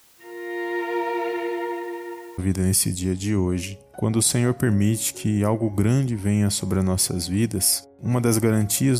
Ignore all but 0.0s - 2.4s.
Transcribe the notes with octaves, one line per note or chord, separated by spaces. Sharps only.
F4 A#4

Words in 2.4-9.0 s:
vida nesse dia de hoje. Quando o Senhor permite que algo grande venha sobre as nossas vidas, uma das garantias